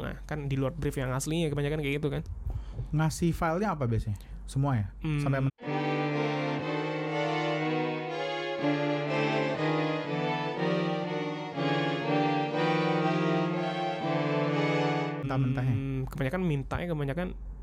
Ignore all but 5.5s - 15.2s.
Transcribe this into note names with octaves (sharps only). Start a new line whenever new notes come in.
D3 B3 D#4 G4
A3 C4 F4 A#4
D#3 D4 F#4 A4 C5
F4 A4 D5 F#5
B3 D#4 F#4
F4 G#4 C#5
D3 D4 F4 G#4
A3 C#4 E4 G4 C5
D#3 D4 F4 G#4 B4 D#5
D3 E3 B3 E4 A4
D#3 F3 G4 A#4 D5
D#3 D4 F#4 A#4
D3 E3 C#4 F4 G#4 C#5
D3 E3 A#3 D4 G4
D#3 F3 F#4 B4 D5 G5
E4 G4 A#4
F4 A4 C#5 E5 G5
D3 E3 B3 E4 A4 C5
G#4 B4 D#5 F#5 A5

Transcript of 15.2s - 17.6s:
mentah-mentahnya? Kebanyakan mintanya kebanyakan